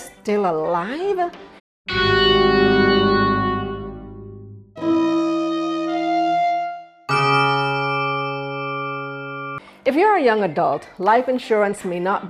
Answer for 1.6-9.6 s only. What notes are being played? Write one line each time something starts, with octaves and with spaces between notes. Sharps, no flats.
G#1 G3 F#4
E3 E4 D#5
F5
C#3 D6 F6 D7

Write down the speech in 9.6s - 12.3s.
If you're a young adult, life insurance may not